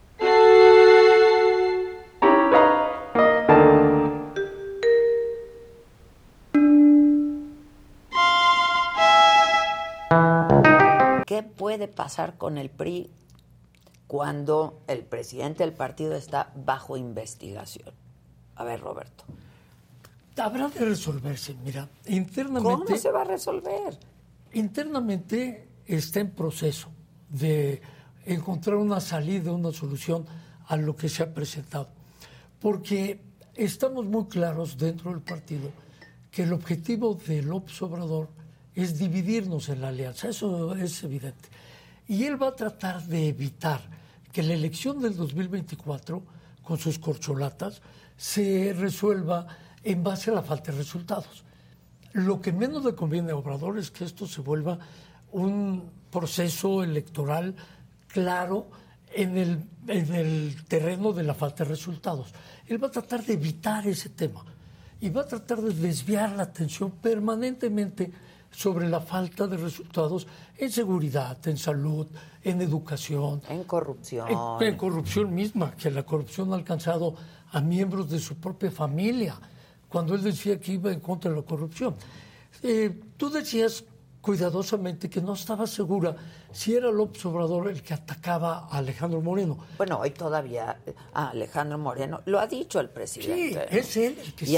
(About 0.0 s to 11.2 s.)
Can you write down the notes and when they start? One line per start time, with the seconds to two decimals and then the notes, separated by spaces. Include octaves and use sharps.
0.22 F#4 A4 A5 C7
2.22 C#4 E4 G4 C#5 A#5
2.52 B4 C#5 D#5 F5 A#5
3.15 A#3 D#5
3.48 D2 D3 D#3 A#3 A5
4.36 G4
4.83 A#4
6.55 D4
8.14 F5 C6
8.97 E5 G#5
10.11 E3
10.50 C#2
10.65 D#4
10.80 G4
11.00 C4